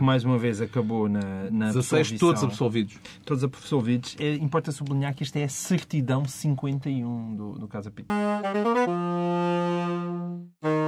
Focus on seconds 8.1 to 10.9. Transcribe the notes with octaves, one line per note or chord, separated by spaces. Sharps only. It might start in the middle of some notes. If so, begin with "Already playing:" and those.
Already playing: G#3
G3
G#3
A#3
B3
F3
D#3